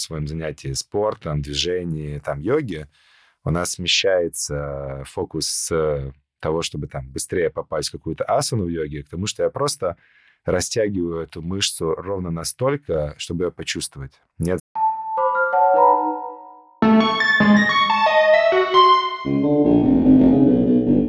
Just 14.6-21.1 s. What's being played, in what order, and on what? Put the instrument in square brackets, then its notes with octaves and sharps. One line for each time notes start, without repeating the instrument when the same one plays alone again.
[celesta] A5
C5 B5 D6
F6
C#5 F#5 A5
D#4 B4 A#5 B5
[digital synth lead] A3
C#6
A6
G#3
A#6
C#6
A5
D#5
E5
F#4
C6
[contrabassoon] C#2
D3
A#1
F1
G#1
F1
C#3
B1
B1
G1